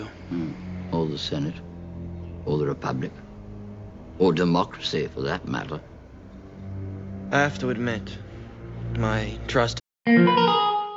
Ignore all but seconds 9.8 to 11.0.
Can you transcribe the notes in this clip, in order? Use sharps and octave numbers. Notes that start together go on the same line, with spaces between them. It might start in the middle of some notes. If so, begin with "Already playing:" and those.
A#3
F3
B4
A#4
G#4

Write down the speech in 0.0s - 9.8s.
Hmm. or the Senate, or the Republic, or democracy for that matter. I have to admit, my trust